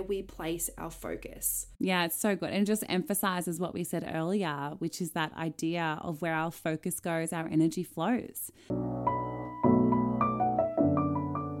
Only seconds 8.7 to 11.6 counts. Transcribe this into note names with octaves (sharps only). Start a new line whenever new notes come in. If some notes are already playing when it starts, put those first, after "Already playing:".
Already playing: B1 B2 F#3 D4
B5
B1 B2 F#3 A3 B5
B5
D6
F#5
E5
F#2 D3 B3 D4 E5
D6
B5
D6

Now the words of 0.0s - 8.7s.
we place our focus. Yeah, it's so good. And it just emphasizes what we said earlier, which is that idea of where our focus goes, our energy flows.